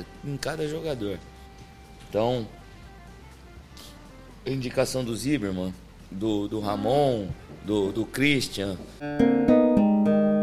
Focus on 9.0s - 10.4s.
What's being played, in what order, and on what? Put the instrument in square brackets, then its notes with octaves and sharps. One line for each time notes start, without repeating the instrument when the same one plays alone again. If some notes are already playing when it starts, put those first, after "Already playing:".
Already playing: [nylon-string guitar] D3
[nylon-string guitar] A#3 [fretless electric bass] C4
[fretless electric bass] B3 [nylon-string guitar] D#4
[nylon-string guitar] G3 [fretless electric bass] G#3
[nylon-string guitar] D#3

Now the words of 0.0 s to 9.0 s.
em cada jogador? Então, a indicação do Zimmermann, do, do Ramon, do, do Christian,